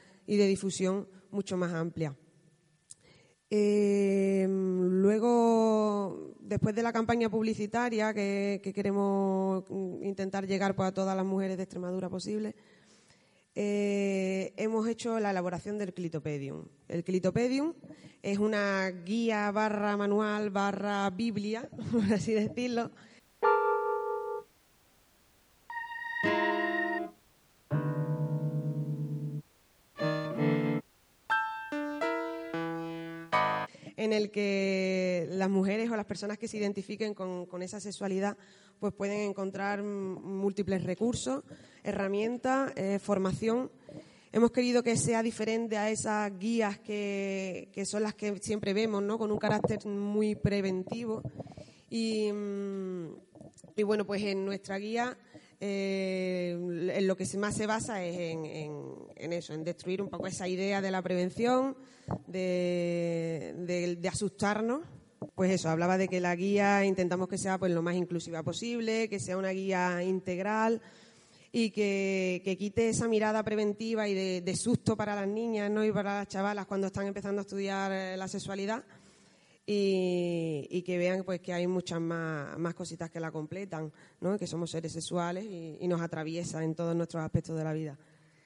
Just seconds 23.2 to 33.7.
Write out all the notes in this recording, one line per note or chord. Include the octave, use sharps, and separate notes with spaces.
G#4 A#4 B4 A5 D6 F6
A#5
G#3 E4 F4
D3 D#3 A3 B3 A#4
D#3 D5
D3 E3 A#3
A5 E6 G6
D4
E4 A#4 E5
E3
G#1 D#5 F#5 B5 D6 C#7